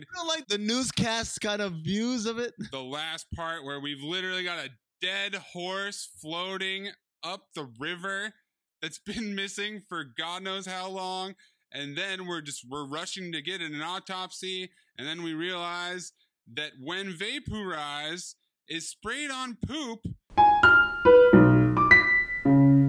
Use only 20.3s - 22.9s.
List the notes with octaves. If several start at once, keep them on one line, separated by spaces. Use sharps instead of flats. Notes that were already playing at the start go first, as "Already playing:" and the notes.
G#5
F6
B4
B1
D6
B6
C#3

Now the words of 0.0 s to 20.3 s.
You don't like the newscast kind of views of it? The last part where we've literally got a dead horse floating up the river that's been missing for God knows how long. And then we're just we're rushing to get an autopsy, and then we realize that when Vapoorize is sprayed on poop,